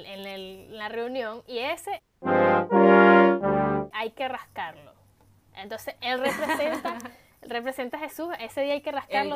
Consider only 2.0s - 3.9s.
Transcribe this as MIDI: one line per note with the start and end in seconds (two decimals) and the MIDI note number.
2.24 2.58 43
2.24 2.58 53
2.24 2.58 56
2.24 2.58 60
2.71 3.33 55
2.71 3.33 61
2.71 3.33 65
2.71 3.33 70
3.41 3.78 38
3.41 3.78 55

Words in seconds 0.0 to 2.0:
en el- la reunión y ese